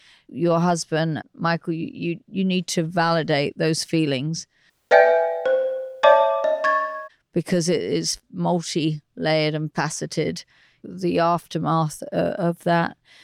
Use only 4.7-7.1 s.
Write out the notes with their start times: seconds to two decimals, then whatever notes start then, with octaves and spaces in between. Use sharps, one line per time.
4.91 B4 D5 E5 G5 G#5 G6
5.46 C5
6.03 C#5 D5 E5 A5 D6
6.44 D#5
6.64 C#6 G#6 A6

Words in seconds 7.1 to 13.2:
because it is multi layered and faceted, the aftermath uh, of that.